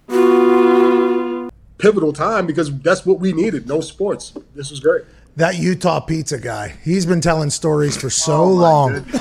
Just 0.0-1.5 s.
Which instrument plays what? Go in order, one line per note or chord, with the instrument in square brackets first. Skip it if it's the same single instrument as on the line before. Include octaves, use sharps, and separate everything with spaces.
[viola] B3 F4 [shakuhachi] F#4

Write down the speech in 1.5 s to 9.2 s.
pivotal time because that's what we needed. No sports. This was great. That Utah pizza guy, he's been telling stories for so oh, long.